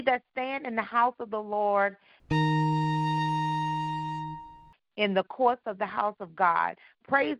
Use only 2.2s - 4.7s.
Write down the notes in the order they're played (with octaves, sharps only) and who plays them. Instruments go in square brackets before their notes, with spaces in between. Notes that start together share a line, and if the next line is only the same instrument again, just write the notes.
[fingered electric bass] D#3 [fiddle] A#5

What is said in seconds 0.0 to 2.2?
that stand in the house of the Lord,